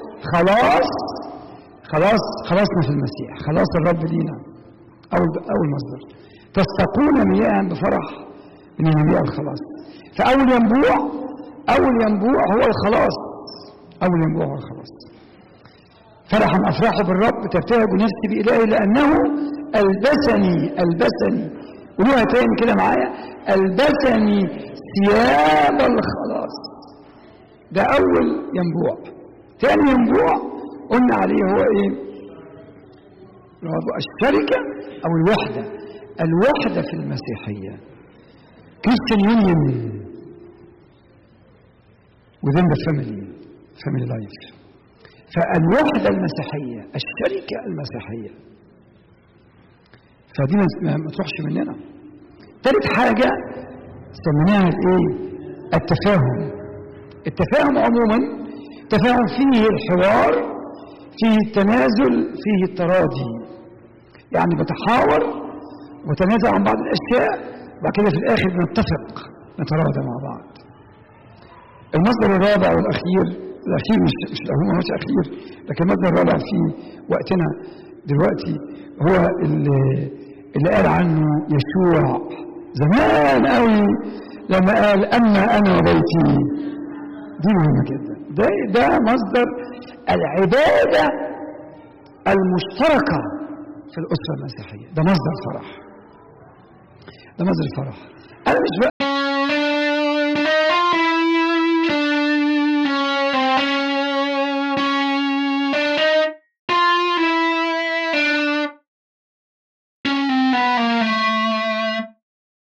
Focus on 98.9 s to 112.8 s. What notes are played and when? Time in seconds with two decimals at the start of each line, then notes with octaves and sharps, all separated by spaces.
99.01 C#4
99.49 D4
100.36 D4
100.45 D#4
100.69 F4
100.93 E4
101.90 D4
102.85 C#4
103.33 C4
103.57 C#4
104.77 C#4
105.73 D4
105.97 D#4
106.69 F4
107.17 E4
108.13 D4
110.05 C#4
110.29 C4
110.53 B3
110.77 A#3
111.01 A3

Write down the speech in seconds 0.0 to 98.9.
خلاص خلاص خلاصنا في المسيح خلاص الرب لينا. أول أول مصدر. تستقون مياه بفرح من ينبيع الخلاص. فأول ينبوع أول ينبوع هو الخلاص. اول ينبوع هو الخلاص فرحا افرح بالرب تبتهج نفسي بإلهي لأنه ألبسني ألبسني. قولوها تاني كده معايا. ألبسني ثياب الخلاص. ده أول ينبوع. تاني ينبوع قلنا عليه هو إيه؟ الشركة أو الوحدة. الوحدة في المسيحية. Christian Union. Within the family. Family life. فالوحدة المسيحية الشركة المسيحية. فدي ما تروحش مننا. ثالث حاجة سميناها الايه التفاهم. التفاهم عموما تفاهم فيه الحوار فيه التنازل فيه التراضي. يعني بتحاور وتنازل عن بعض الأشياء وبعد كده في الآخر بنتفق نتراضى مع بعض. المصدر الرابع والأخير الاخير مش مش هو مش أخير. لكن المصدر الرابع في وقتنا دلوقتي هو اللي, اللي قال عنه يسوع زمان قوي لما قال أما أنا وبيتي. دي مهمة جدا. ده ده مصدر العبادة المشتركة في الأسرة المسيحية. ده مصدر فرح. ده مصدر الفرح أنا مش ب...